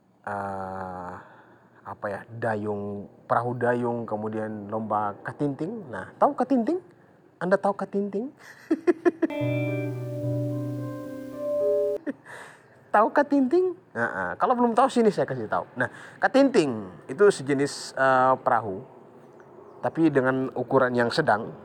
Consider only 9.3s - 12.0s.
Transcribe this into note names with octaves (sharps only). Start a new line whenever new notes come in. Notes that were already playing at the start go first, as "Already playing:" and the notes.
Already playing: D4 D#4
B2
G4
D4
B2
C4
C5
C4
D5
G#4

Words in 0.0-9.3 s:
uh, apa ya dayung perahu dayung kemudian lomba katinting nah tahu katinting anda tahu katinting